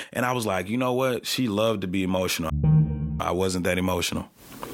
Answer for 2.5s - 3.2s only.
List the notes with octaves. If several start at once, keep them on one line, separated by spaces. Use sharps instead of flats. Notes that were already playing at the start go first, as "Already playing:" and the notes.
Already playing: D2
D#3